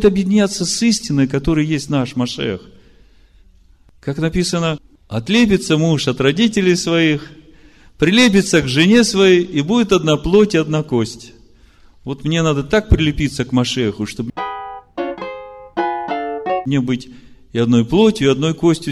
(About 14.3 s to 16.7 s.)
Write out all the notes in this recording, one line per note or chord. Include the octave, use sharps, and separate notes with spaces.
G#4 B4 G5
C#4 D4 F4 C#5
G#4 C5
F4 B4 G#5
D4 A4 F5
F#4 C#5